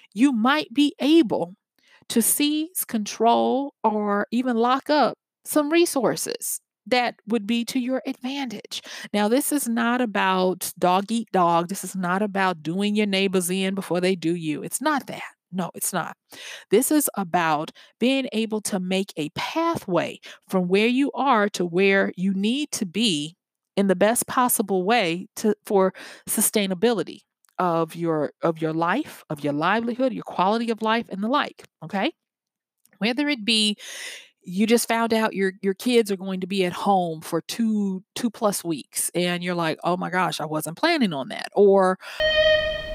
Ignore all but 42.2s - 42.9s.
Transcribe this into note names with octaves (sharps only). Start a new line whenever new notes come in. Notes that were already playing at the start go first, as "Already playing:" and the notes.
Already playing: D#5